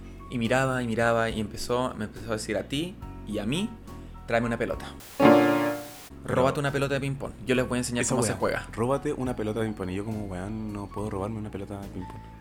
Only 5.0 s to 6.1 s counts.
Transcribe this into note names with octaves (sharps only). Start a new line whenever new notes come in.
A#2 D3 C#4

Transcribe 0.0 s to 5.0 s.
Y miraba y miraba y empezó, me empezó a decir a ti y a mí, tráeme una pelota.